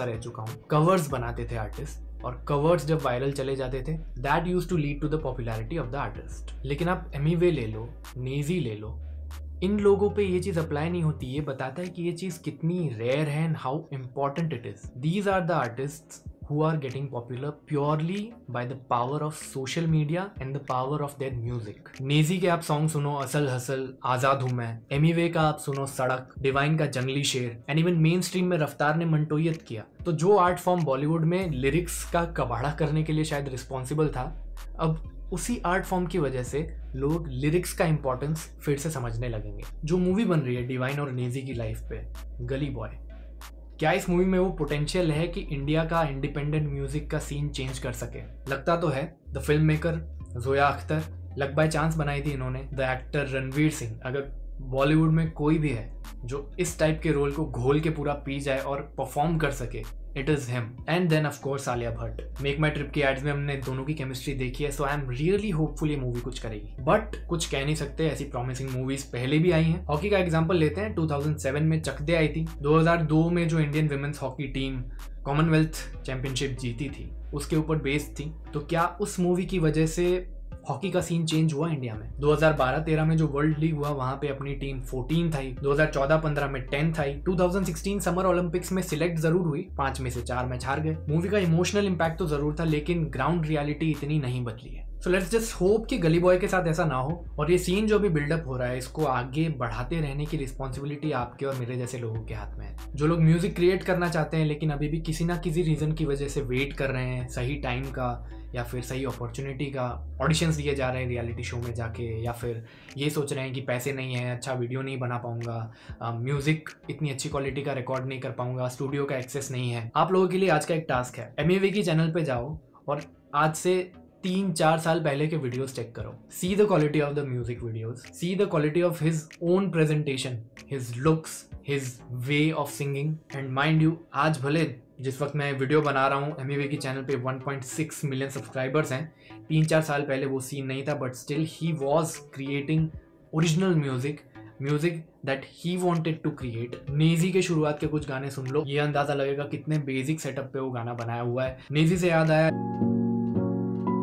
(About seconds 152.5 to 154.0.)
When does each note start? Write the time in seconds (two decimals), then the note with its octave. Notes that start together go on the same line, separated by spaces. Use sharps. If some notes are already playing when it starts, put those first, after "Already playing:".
Already playing: A#2 F#3 A#3 C#4 G#5
152.81 A#2 F#3 A#3 C#4
153.34 A#2 F#3 A#3 C#4
153.87 F#3 A#3 C#4 B5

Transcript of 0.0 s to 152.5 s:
रह चुका हूँ। कवर्स बनाते थे आर्टिस्ट और कवर्स जब वायरल चले जाते थे that used to lead to the popularity of the artist लेकिन आप एमीवे ले लो नेजी ले लो, इन लोगों पे ये चीज़ अप्लाई नहीं होती, ये बताता है कि ये चीज़ कितनी रेयर है and how important it is these are the artist who are getting popular purely by the power of social media and the power of their music. Naezy के आप सॉन्ग सुनो, असल हसल, आज़ाद हूँ मैं। एमीवे का आप सुनो, सड़क डिवाइन का जंगली शेर एंड इवन मेन स्ट्रीम में रफ्तार ने मंटोयत किया। तो जो आर्ट फॉर्म बॉलीवुड में लिरिक्स का कबाड़ा करने के लिए शायद रिस्पॉन्सिबल था, अब उसी आर्ट फॉर्म की वजह से लोग लिरिक्स का इंपॉर्टेंस फिर से समझने लगेंगे। जो मूवी बन रही है डिवाइन और नेजी की लाइफ पे, गली बॉय क्या इस मूवी में वो पोटेंशियल है कि इंडिया का इंडिपेंडेंट म्यूज़िक का सीन चेंज कर सके? लगता तो है the filmmaker Zoya Akhtar luck by chance बनाई थी इन्होंने द एक्टर रणवीर सिंह अगर बॉलीवुड में कोई भी है जो इस टाइप के रोल को घोल के पूरा पी जाए और परफॉर्म कर सके it is him and then of course Alia Bhatt MakeMyTrip की एड्स में हमने दोनों की केमिस्ट्री देखी है so I am really hopeful ये मूवी कुछ करेगी. बट कुछ कह नहीं सकते, ऐसी प्रॉमिसिंग मूवीज़ पहले भी आई हैं. हॉकी का एग्ज़ाम्पल लेते हैं. 2007 में चकदे आई थी. 2002 में जो Indian women's hockey team Commonwealth championship जीती थी, उसके ऊपर बेस्ड थी. तो क्या उस मूवी की वजह से हॉकी का सीन चेंज हुआ इंडिया में। 2012-13 में जो वर्ल्ड लीग हुआ, वहाँ पे अपनी टीम 14 आई 2014-15 में 10 आई 2016 समर ओलंपिक्स में सिलेक्ट ज़रूर हुई। पाँच में से चार मैच हार गए। मूवी का इमोशनल इम्पैक्ट तो ज़रूर था, लेकिन ग्राउंड रियलिटी इतनी नहीं बदली है। सो लेट्स जस्ट होप कि गली बॉय के साथ ऐसा ना हो, और ये सीन जो भी बिल्डअप हो रहा है, इसको आगे बढ़ाते रहने की रिस्पॉन्सिबिलिटी आपके और मेरे जैसे लोगों के हाथ में है। जो लोग म्यूज़िक क्रिएट करना चाहते हैं, लेकिन अभी भी किसी ना किसी रीजन की वजह से वेट कर रहे हैं, सही टाइम का या फिर सही अपॉर्चुनिटी का ऑडिशंस दिए जा रहे हैं रियलिटी शो में जाके, या फिर ये सोच रहे हैं कि पैसे नहीं हैं अच्छा वीडियो नहीं बना पाऊँगा म्यूज़िक इतनी अच्छी क्वालिटी का रिकॉर्ड नहीं कर पाऊँगा स्टूडियो का एक्सेस नहीं है। आप लोगों के लिए आज का एक टास्क है। एम की चैनल पर जाओ और आज से तीन चार साल पहले के वीडियोस चेक करो। See the quality of the music videos see the quality of his own presentation his looks his way of singing and mind you आज भले जिस वक्त मैं वीडियो बना रहा हूँ एम की चैनल पे 1.6 मिलियन सब्सक्राइबर्स हैं तीन चार साल पहले वो सीन नहीं था but still he was creating original music music that he wanted to create Naezy के शुरुआत के कुछ गाने सुन लो। ये अंदाज़ा लगेगा कितने बेसिक सेटअप पे वो गाना बनाया हुआ है। नेजी से याद आया,